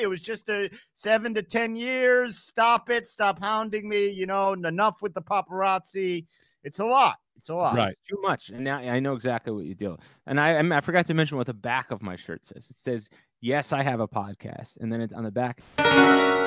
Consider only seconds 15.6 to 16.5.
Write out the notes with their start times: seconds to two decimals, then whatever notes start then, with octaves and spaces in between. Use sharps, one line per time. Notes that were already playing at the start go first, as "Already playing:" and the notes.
15.78 D4
15.84 A#4
15.91 C#4
15.97 F#4
16.03 E5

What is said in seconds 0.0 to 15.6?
It was just a seven to 10 years. Stop it. Stop hounding me. You know, enough with the paparazzi. It's a lot. It's a lot. Right. too much. And now I know exactly what you do. And I I forgot to mention what the back of my shirt says. It says, "Yes, I have a podcast," and then it's on the back.